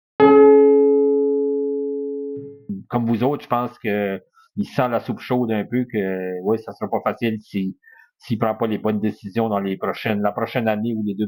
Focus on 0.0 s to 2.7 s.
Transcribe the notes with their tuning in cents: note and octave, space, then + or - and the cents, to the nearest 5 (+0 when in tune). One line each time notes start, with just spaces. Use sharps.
C#4 +0 G#4 +45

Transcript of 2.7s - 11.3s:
comme vous autres, je pense que il sent la soupe chaude un peu que oui, ça sera pas facile si s'il prend pas les bonnes décisions dans les prochaines la prochaine année ou les deux